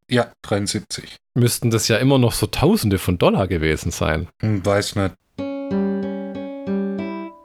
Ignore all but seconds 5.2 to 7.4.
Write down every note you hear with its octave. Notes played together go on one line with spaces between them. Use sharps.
C#4
G3
C#4
C#4
G3
E4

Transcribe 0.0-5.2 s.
Ja, 73. Müssten das ja immer noch so Tausende von Dollar gewesen sein. Hm, weiß nicht.